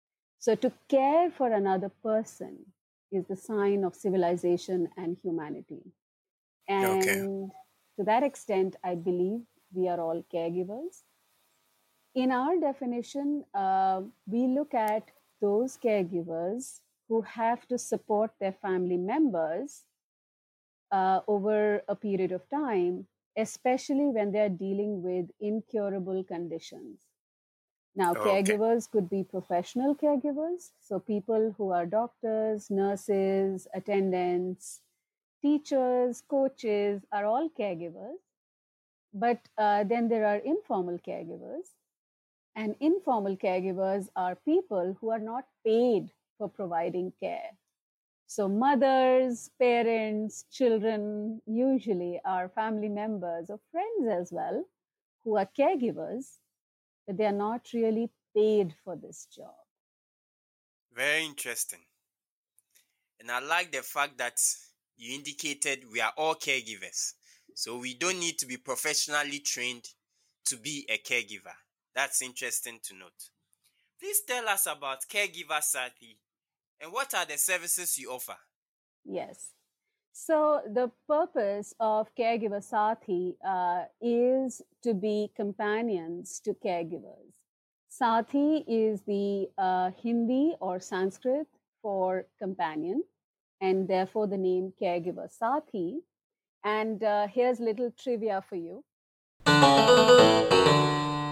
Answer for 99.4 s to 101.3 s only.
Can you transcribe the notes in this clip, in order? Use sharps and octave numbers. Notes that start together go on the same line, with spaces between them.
D3 D4
C#3 C#4
A3
B3
A3
B3
A2 A3
F#2 F#3
D3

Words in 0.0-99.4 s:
So to care for another person is the sign of civilization and humanity. And okay. to that extent, I believe we are all caregivers. In our definition, uh, we look at those caregivers who have to support their family members uh, over a period of time, especially when they're dealing with incurable conditions. Now, oh, caregivers could be professional caregivers, so people who are doctors, nurses, attendants, teachers, coaches are all caregivers. But uh, then there are informal caregivers, and informal caregivers are people who are not paid for providing care. So, mothers, parents, children usually are family members or friends as well who are caregivers but they are not really paid for this job. Very interesting. And I like the fact that you indicated we are all caregivers. So we don't need to be professionally trained to be a caregiver. That's interesting to note. Please tell us about Caregiver Saathi and what are the services you offer? Yes. So, the purpose of Caregiver Saathi uh, is to be companions to caregivers. Saathi is the uh, Hindi or Sanskrit for companion, and therefore the name Caregiver Saathi. And uh, here's little trivia for you.